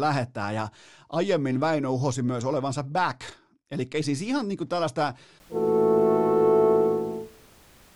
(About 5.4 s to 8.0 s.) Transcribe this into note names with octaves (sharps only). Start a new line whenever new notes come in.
A1 A#2 E3 A3 F#4 A4